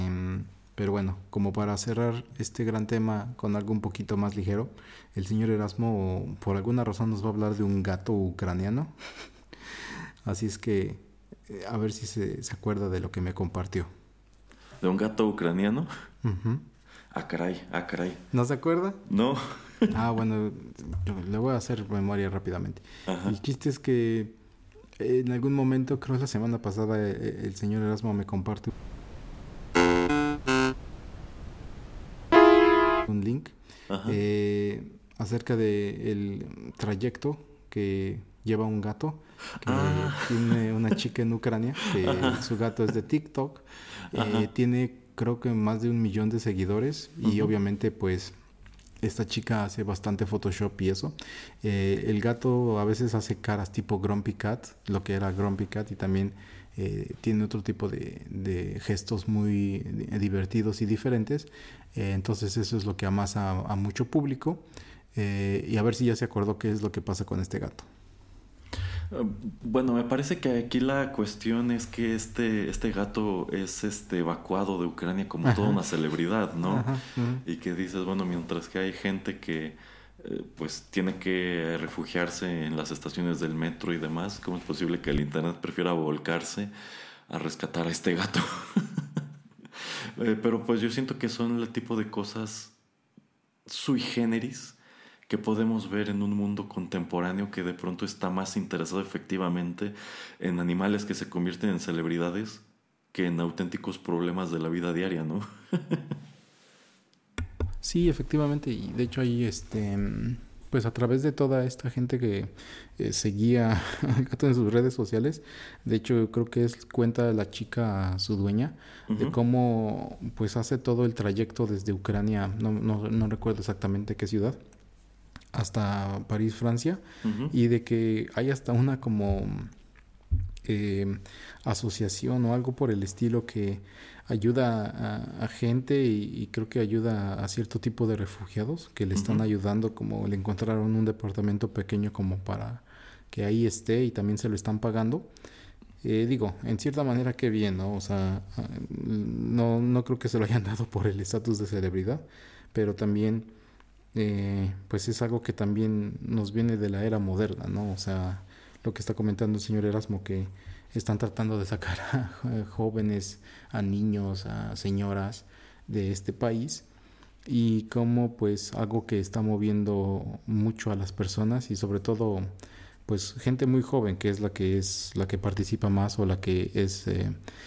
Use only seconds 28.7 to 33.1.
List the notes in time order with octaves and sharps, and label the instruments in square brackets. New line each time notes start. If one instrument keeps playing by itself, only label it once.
[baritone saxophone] F2
D3
C3
[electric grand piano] E4 F4 G#4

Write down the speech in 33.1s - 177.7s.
un link eh, acerca de el trayecto que lleva un gato que ah. tiene una chica en Ucrania que su gato es de TikTok tiene creo que más de un millón de seguidores y obviamente pues esta chica hace bastante Photoshop y eso. Eh, el gato a veces hace caras tipo Grumpy Cat, lo que era Grumpy Cat, y también eh, tiene otro tipo de, gestos muy divertidos y diferentes. Eh, entonces eso es lo que amasa a, mucho público. Y a ver si ya se acordó qué es lo que pasa con este gato. Bueno, me parece que aquí la cuestión es que este, este gato es este evacuado de Ucrania como toda una celebridad, ¿no? Y que dices, bueno, mientras que hay gente que eh, pues tiene que refugiarse en las estaciones del metro y demás, ¿cómo es posible que el internet prefiera volcarse a rescatar a este gato? Eh, pero pues yo siento que son el tipo de cosas sui generis que podemos ver en un mundo contemporáneo que de pronto está más interesado efectivamente en animales que se convierten en celebridades que en auténticos problemas de la vida diaria, ¿no? sí, efectivamente, y de hecho ahí este pues a través de toda esta gente que eh, seguía al gato en sus redes sociales, de hecho creo que es cuenta la chica su dueña de cómo pues hace todo el trayecto desde Ucrania, no, no, no recuerdo exactamente qué ciudad, hasta París, Francia, y de que hay hasta una como eh, asociación o algo por el estilo que ayuda a, gente y, creo que ayuda a cierto tipo de refugiados que le están ayudando como le encontraron un departamento pequeño como para que ahí esté y también se lo están pagando. Eh, digo, en cierta manera que bien, ¿no? O sea, no, no creo que se lo hayan dado por el estatus de celebridad, pero también eh, pues es algo que también nos viene de la era moderna, ¿no? O sea, lo que está comentando el señor Erasmo, que están tratando de sacar a jóvenes, a niños, a señoras de este país y como pues algo que está moviendo mucho a las personas y sobre todo pues gente muy joven que es la que es la que participa más o la que es eh,